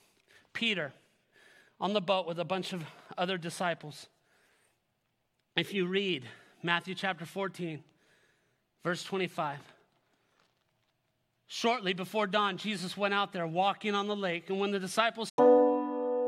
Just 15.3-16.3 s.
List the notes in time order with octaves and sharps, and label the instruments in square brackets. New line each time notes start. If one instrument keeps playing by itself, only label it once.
[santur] B3 D4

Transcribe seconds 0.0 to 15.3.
Peter on the boat with a bunch of other disciples. If you read Matthew chapter 14, verse 25, Shortly before dawn, Jesus went out there walking on the lake. And when the disciples